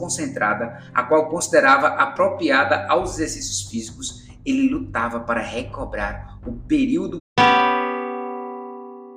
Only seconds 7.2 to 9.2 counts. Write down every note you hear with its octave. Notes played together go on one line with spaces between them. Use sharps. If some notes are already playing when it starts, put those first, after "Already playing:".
B3 C#4 G4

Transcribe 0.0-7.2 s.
concentrada, a qual considerava apropriada aos exercícios físicos, ele lutava para recobrar o período